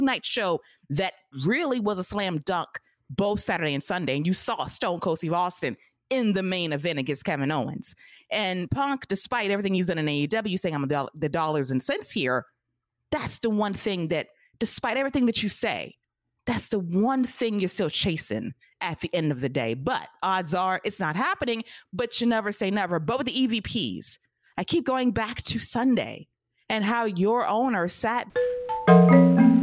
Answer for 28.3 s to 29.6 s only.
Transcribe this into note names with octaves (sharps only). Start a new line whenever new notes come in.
B4
A5
F3 A4 A#4 E5 F#5 C6
F3 C4 C#5
A3 A#3 C4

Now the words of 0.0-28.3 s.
night show that really was a slam dunk both Saturday and Sunday. And you saw Stone Cold Steve Austin in the main event against Kevin Owens. And Punk, despite everything he's done in AEW, saying I'm the dollars and cents here, that's the one thing that, despite everything that you say, that's the one thing you're still chasing at the end of the day. But odds are it's not happening, but you never say never. But with the EVPs, I keep going back to Sunday and how your owner sat